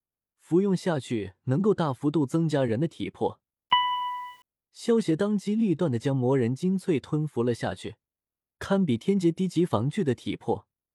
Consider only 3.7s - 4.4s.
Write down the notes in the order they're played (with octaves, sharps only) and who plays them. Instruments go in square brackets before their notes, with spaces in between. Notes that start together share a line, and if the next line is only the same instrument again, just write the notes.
[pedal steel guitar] B5